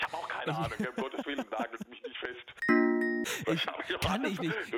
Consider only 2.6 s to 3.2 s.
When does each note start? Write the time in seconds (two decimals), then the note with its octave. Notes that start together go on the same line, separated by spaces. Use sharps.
2.62 A#6
2.69 A#3 D4 F4 B6
3.01 A#6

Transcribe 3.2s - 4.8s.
Ich, kann ich nicht.